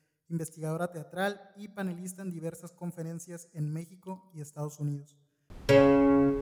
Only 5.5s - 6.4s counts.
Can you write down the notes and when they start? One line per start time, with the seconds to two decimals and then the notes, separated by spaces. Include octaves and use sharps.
5.69 C#3 C#4